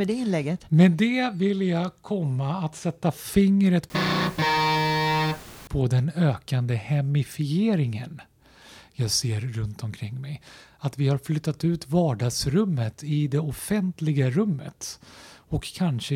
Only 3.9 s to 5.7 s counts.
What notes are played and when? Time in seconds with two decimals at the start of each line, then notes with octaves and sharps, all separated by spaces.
3.95 D#3 F#3
4.39 D#3 A#4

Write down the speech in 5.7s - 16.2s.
på den ökande hemifieringen jag ser runt omkring mig. Att vi har flyttat ut vardagsrummet i det offentliga rummet och kanske